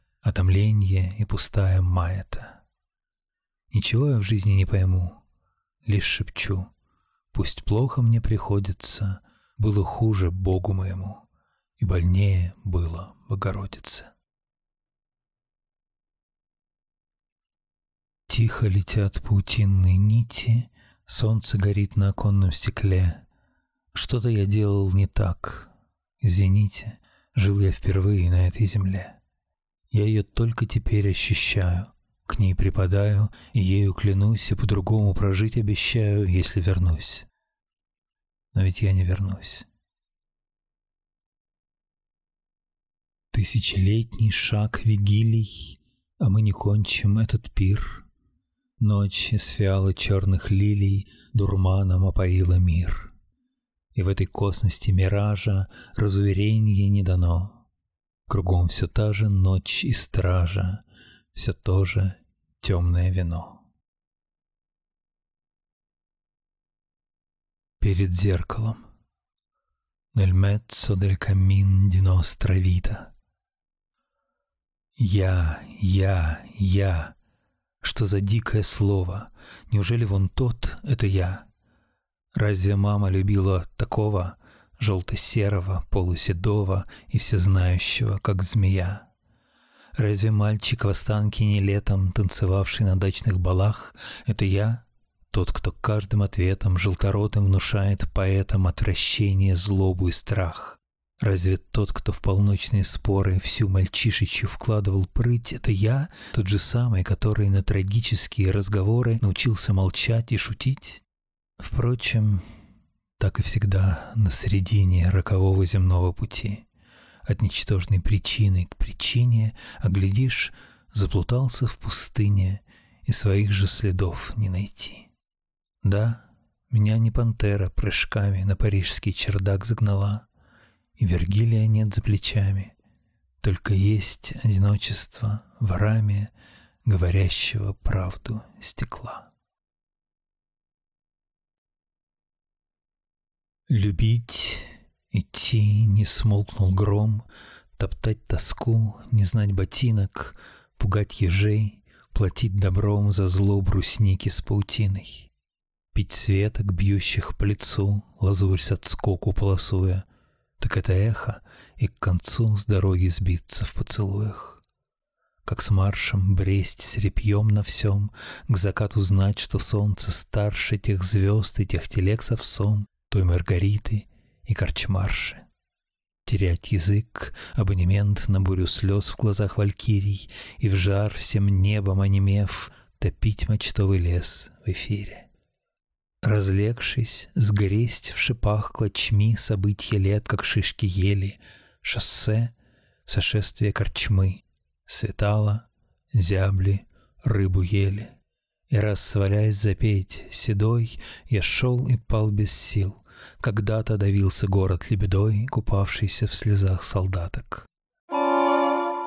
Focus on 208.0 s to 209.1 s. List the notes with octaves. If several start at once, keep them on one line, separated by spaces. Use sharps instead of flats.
C#4 F4 D5 A5 B5